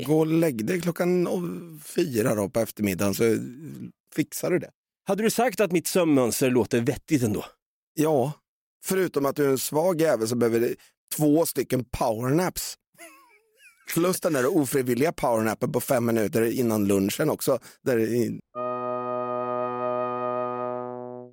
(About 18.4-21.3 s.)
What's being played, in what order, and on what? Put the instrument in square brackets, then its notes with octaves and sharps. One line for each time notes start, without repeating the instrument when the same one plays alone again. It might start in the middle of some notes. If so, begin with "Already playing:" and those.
[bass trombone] B2 [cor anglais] D#5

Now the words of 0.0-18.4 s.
Mm, gå och lägg dig klockan fyra då på eftermiddagen så fixar du det. Hade du sagt att mitt sömnmönster låter vettigt ändå? Ja, förutom att du är en svag jävel så behöver du två stycken powernaps. Plus den där ofrivilliga powernappen på fem minuter innan lunchen också, där,